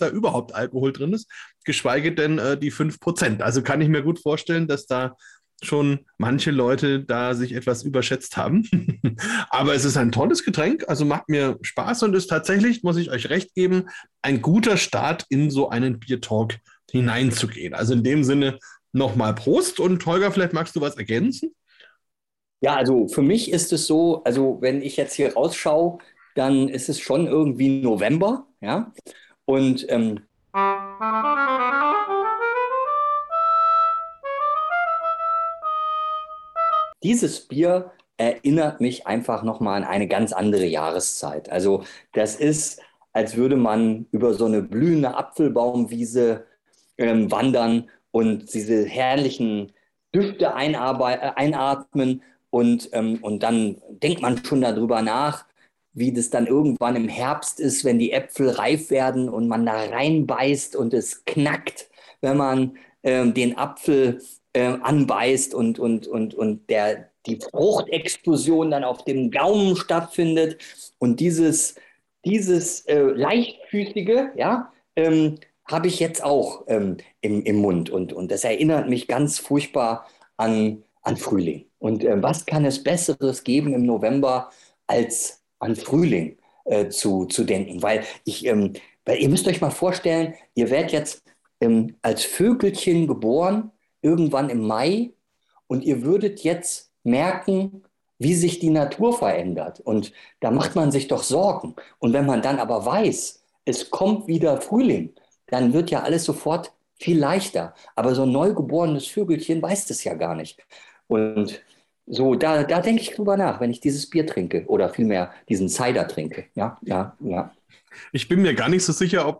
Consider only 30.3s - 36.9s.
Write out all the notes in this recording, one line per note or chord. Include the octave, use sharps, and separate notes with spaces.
G3
A3
A3
D4
C#4
C4
B3
C#4
D4
G#4
G4
A4
A#4
B4
C5
D5
E5
C#5
D5
D#5
F5
E5
E5
E5
D#5
E5
D#5